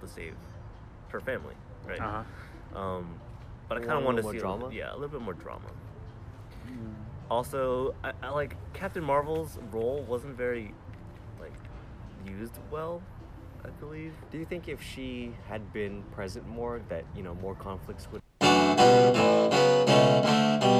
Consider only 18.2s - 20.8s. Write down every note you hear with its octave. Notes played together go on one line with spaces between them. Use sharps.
F#2 E3 A3 D4 F#4
C#2 B2 G3 B3 F#4
A1 A2 E3
C#3 F#3 B3
C#2 B2 A3 C#4
D2 D3 A3
B2 G3